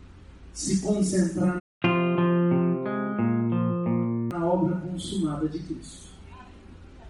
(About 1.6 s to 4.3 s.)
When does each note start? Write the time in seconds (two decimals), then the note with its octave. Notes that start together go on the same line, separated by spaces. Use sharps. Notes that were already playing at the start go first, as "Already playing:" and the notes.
1.84 C3 F3 F4
2.18 F3
2.51 C3
2.86 G#3
3.19 A#2
3.52 F3
3.86 A#2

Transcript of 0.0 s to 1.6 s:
se concentrar